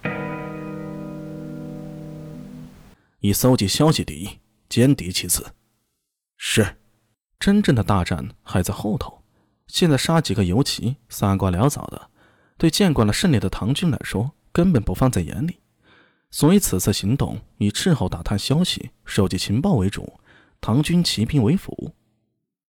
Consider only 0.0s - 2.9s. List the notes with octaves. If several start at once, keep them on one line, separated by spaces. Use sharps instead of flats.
D#3 G3 B3 A#4 B4 D#5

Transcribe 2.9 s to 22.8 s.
以搜集消息第一，歼敌其次。是。真正的大战还在后头，现在杀几个游骑，三瓜两枣的，对见惯了胜利的唐军来说根本不放在眼里。所以此次行动以斥候打探消息、收集情报为主，唐军骑兵为辅。